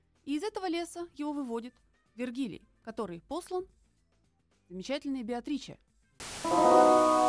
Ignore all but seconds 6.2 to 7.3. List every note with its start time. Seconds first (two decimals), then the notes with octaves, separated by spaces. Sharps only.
6.44 E4
6.51 F3
6.57 D#4
6.64 B3
6.70 F#4